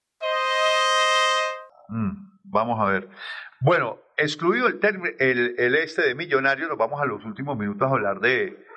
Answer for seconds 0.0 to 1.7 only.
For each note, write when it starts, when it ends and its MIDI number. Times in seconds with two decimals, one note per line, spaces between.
0.22 1.67 72
0.22 1.67 75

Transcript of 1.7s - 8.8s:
Mm, vamos a ver. Bueno, excluido el, el, el este de Millonarios, nos vamos a los últimos minutos a hablar de,